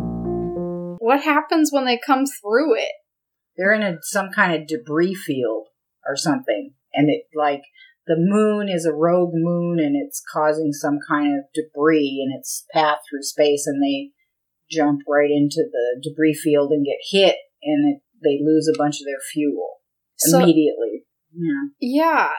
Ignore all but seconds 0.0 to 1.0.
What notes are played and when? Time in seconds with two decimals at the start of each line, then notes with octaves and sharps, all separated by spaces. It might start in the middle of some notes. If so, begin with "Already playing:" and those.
Already playing: A#1
0.25 F4
0.56 F3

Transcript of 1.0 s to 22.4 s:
what happens when they come through it? They're in a, some kind of debris field or something, and it like the moon is a rogue moon, and it's causing some kind of debris in its path through space, and they jump right into the debris field and get hit, and it, they lose a bunch of their fuel So immediately. Yeah. yeah,